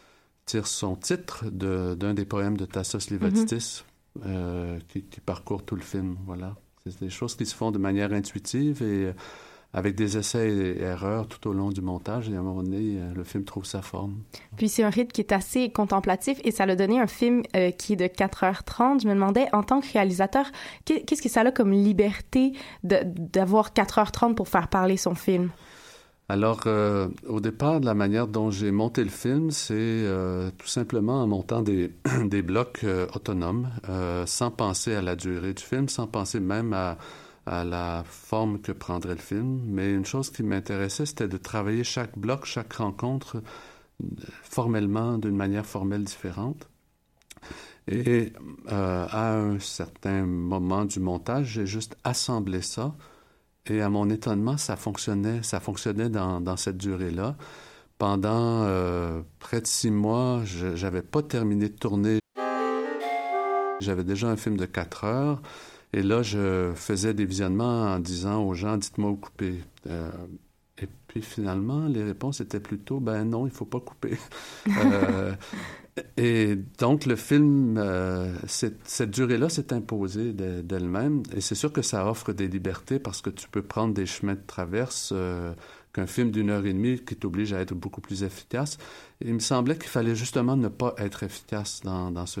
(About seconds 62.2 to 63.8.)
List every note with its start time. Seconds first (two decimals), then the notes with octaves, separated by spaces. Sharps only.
62.37 C4 G4 G#4 D#5
62.58 A4
62.84 D4 A#4
63.01 C#4 F5
63.32 G4